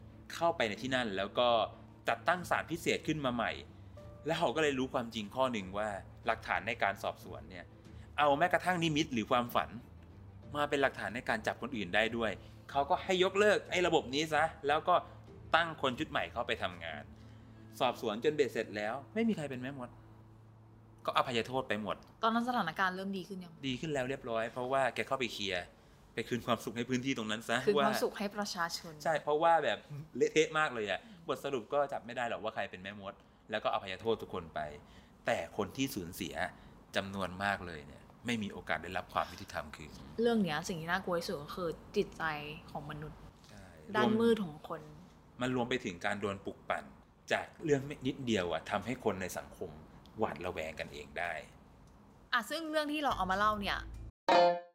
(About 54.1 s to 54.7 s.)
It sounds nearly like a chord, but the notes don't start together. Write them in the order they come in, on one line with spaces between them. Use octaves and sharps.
F#3 F4 F3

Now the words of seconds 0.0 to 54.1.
เข้าไปในที่นั่นแล้วก็จัดตั้งศาลพิเศษขึ้นมาใหม่แล้วเขาก็เลยรู้ความจริงข้อหนึ่งว่าหลักฐานในการสอบสวนเนี่ยเอาแม้กระทั่งนิมิตหรือความฝันมาเป็นหลักฐานในการจับคนอื่นได้ด้วยเขาก็ให้ยกเลิกไอ้ระบบนี้ซะแล้วก็ตั้งคนชุดใหม่เข้าไปทำงานสอบสวนจนเบ็ดเสร็จแล้ว ไม่มีใครเป็นแม่มดก็อภัยโทษไปหมด ตอนนั้นสถานการณ์เริ่มดีขึ้นยัง ดีขึ้นแล้วเรียบร้อย เพราะว่าแกเข้าไปเคลียร์ไปคืนความสุขให้พื้นที่ตรงนั้นซะคือความว่าสุขให้ประชาชน ใช่ เพราะว่าแบบเละเทะมากเลยอะบทสรุปก็จับไม่ได้หรอกว่าใครเป็นแม่มดแล้วก็อภัยโทษทุกคนไปแต่คนที่สูญเสียจำนวนมากเลยเนี่ย ไม่มีโอกาสได้รับความยุติธรรมคืนเรื่องเนี้ยสิ่งที่น่ากลัวที่สุดก็คือจิตใจของมนุษย์ใช่ด้านรวมืดของคนมันรวมไปถึงการโดนปลุกปั่นจากเรื่องนิดเดียวอะทำให้คนในสังคมหวาดระแวงกันเองได้อะซึ่งเรื่องที่เราเอามาเล่าเนี่ย